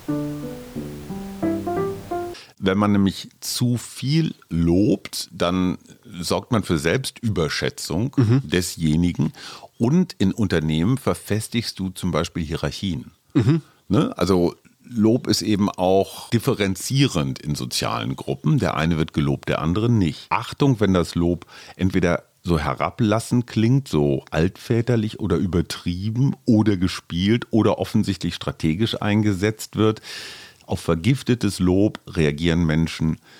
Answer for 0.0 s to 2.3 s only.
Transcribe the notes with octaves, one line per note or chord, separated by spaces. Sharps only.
D3 D4
B3
D2
G3
G2 E4
F4
A1 G4
F4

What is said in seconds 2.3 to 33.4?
Wenn man nämlich zu viel lobt, dann sorgt man für Selbstüberschätzung desjenigen. Und in Unternehmen verfestigst du zum Beispiel Hierarchien. Ne? Also Lob ist eben auch differenzierend in sozialen Gruppen. Der eine wird gelobt, der andere nicht. Achtung, wenn das Lob entweder so herablassend klingt, so altväterlich oder übertrieben oder gespielt oder offensichtlich strategisch eingesetzt wird. Auf vergiftetes Lob reagieren Menschen